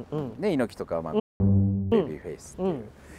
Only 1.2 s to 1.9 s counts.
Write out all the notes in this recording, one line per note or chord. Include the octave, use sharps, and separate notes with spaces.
G2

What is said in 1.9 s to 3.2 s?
ベビーフェイスっていう、うん。